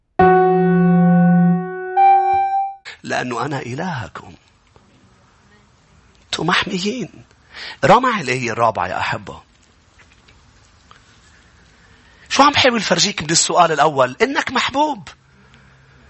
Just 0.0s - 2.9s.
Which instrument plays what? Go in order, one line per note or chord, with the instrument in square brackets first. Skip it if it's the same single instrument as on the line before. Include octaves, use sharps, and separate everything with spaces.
[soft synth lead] F3 [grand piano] F#4
[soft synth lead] G5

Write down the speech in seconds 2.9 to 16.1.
لأنه أنا إلهكم. أنتم محميين. رمع الآية الرابعة يا أحبة. شو عم بحاول فرجيك من السؤال الأول؟ إنك محبوب.